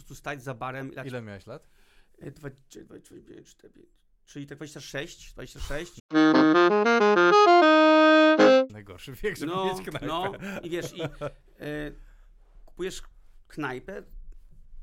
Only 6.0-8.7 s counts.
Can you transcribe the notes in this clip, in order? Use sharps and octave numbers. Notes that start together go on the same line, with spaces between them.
D#3
C3 D#3
F3
G#3
A#3
G#3
F3
G#4
F4
D#4
D#3 G#3 C4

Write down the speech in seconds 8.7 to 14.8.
Najgorszy wiek, żeby No, mieć knajpę. no i wiesz, i e, kupujesz knajpę,